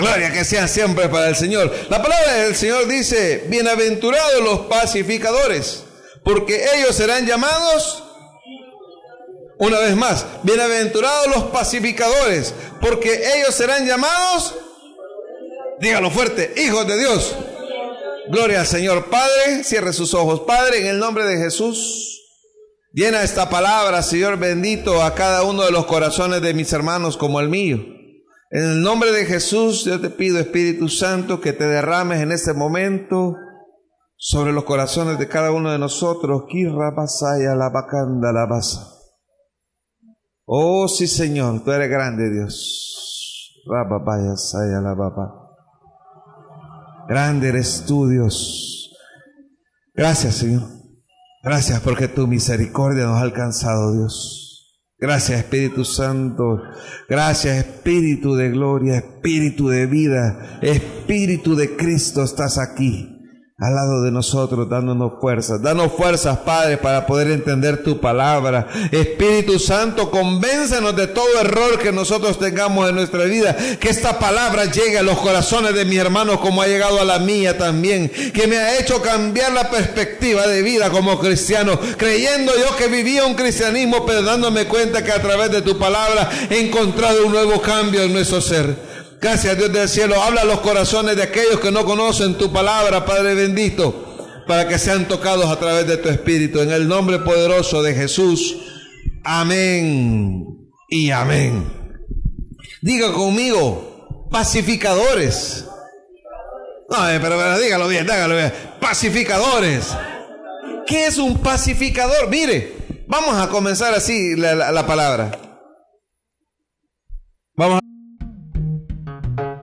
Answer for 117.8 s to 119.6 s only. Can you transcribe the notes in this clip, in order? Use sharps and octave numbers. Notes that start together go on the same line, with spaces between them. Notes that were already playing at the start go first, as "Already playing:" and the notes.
Already playing: A#3
A#3
D#3
D#3
D#3
C#3
B2
C#3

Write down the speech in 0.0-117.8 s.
gloria que sea siempre para el Señor. La palabra del Señor dice, bienaventurados los pacificadores, porque ellos serán llamados, una vez más, bienaventurados los pacificadores, porque ellos serán llamados, dígalo fuerte, hijos de Dios. Gloria al Señor. Padre, cierre sus ojos. Padre, en el nombre de Jesús, llena esta palabra, Señor bendito, a cada uno de los corazones de mis hermanos como el mío. En el nombre de Jesús, yo te pido, Espíritu Santo, que te derrames en este momento sobre los corazones de cada uno de nosotros. Oh, sí, Señor, tú eres grande, Dios. la Grande eres tú, Dios. Gracias, Señor. Gracias porque tu misericordia nos ha alcanzado, Dios. Gracias, Espíritu Santo. Gracias, Espíritu de gloria, Espíritu de vida, Espíritu de Cristo, estás aquí al lado de nosotros, dándonos fuerzas. Danos fuerzas, Padre, para poder entender tu palabra. Espíritu Santo, convéncenos de todo error que nosotros tengamos en nuestra vida. Que esta palabra llegue a los corazones de mis hermanos como ha llegado a la mía también. Que me ha hecho cambiar la perspectiva de vida como cristiano. Creyendo yo que vivía un cristianismo, pero dándome cuenta que a través de tu palabra he encontrado un nuevo cambio en nuestro ser. Gracias Dios del cielo. Habla a los corazones de aquellos que no conocen tu palabra, Padre bendito, para que sean tocados a través de tu Espíritu. En el nombre poderoso de Jesús. Amén y amén. Diga conmigo, pacificadores. No, eh, pero, pero dígalo bien, dígalo bien. Pacificadores. ¿Qué es un pacificador? Mire, vamos a comenzar así la, la palabra. Vamos